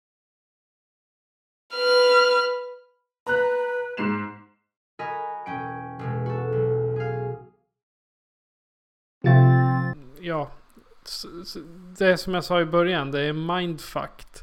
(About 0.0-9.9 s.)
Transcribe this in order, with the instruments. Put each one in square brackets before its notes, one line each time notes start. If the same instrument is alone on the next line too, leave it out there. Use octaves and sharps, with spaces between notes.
[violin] B4 F6
[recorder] B4 [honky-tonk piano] A#5 F#6
[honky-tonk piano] G#2 C7 E7
[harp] F#4 A#4 D#5 G#5 B5
E1 C#4 G5 D7
E1 B2 G#3
F#4 A4
B1
G#4 F5
[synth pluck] C3 A3 [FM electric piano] F3 F4 A6 [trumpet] C4